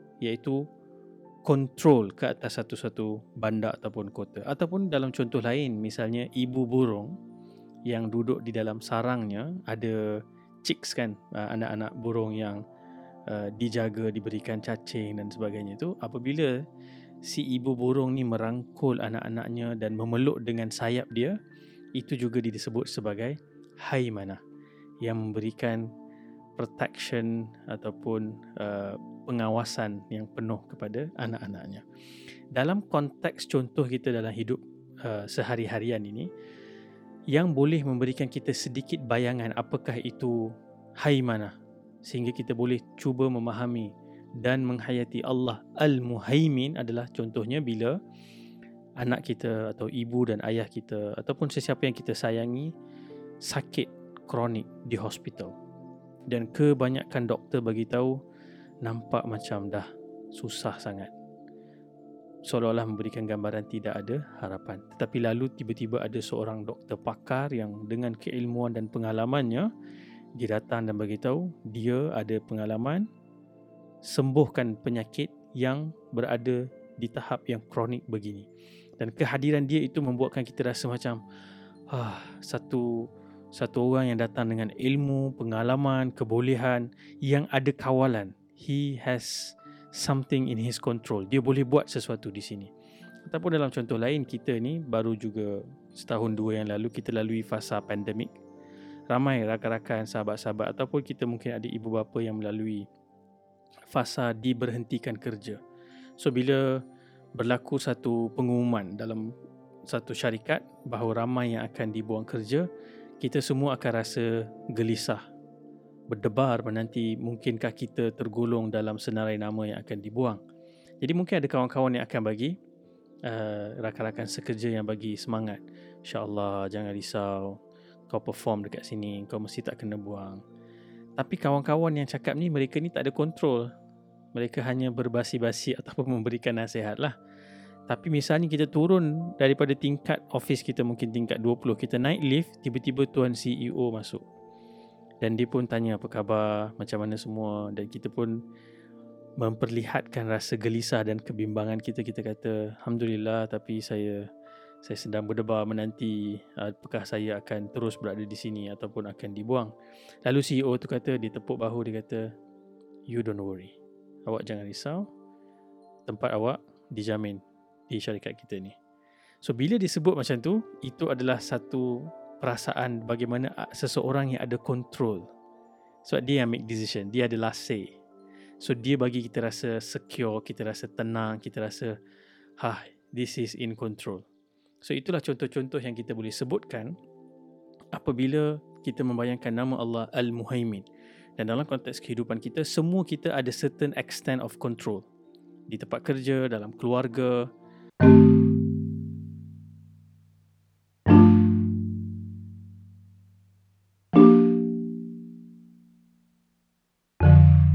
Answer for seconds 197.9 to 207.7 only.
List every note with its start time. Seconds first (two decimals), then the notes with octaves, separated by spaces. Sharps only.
198.00 G2 D#3 A3 C4 G4
201.06 G2 F3 A3 D4 F4
204.13 F3 A#3 D4 G4
207.20 F2 D3 F3